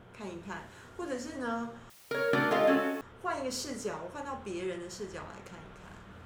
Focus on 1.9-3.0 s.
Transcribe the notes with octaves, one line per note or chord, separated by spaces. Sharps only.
A#4 C#5
A3 D4 F#4 A#4 D5
G#3 F4 G4 A4 D#5 F5
C#4 F#4 A4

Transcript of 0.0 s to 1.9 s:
看一看，或者是呢